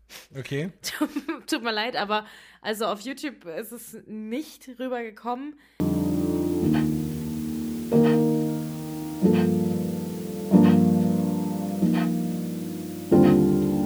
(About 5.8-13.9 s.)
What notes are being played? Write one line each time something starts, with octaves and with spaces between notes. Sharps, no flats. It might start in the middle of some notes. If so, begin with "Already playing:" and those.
Already playing: F2 D3 G3 D#4
D#2 D#3 A#3
D#3 A#3 D#4 A#4
G2 F3 A#3 F4 A4
G2 F3 A#3 D4
F3 A#3 D#4
D#2 D3 G3 C4 F4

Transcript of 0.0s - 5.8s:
Okay. tut mir leid, aber also auf YouTube ist es nicht rübergekommen.